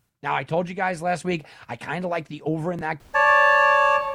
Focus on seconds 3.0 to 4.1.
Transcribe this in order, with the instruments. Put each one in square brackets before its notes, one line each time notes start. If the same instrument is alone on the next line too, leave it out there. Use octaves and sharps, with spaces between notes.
[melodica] C#5 D5 A5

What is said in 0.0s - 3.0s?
Now, I told you guys last week, I kind of like the over in that